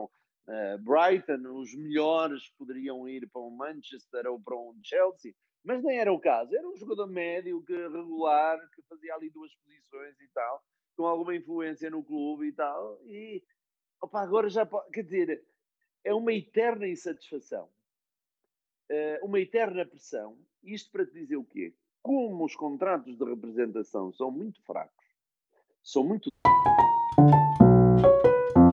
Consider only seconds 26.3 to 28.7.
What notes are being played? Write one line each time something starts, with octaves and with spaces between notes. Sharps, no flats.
B5
G#5
A#5
D3
A5
B1
C#5
B4
F2